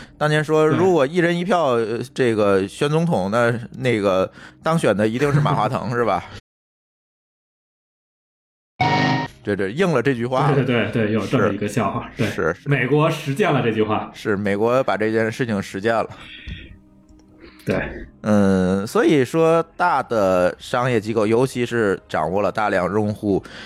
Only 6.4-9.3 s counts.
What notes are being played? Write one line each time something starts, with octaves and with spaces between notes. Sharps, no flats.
G#1 A2 C3 D#3 F#5 A#5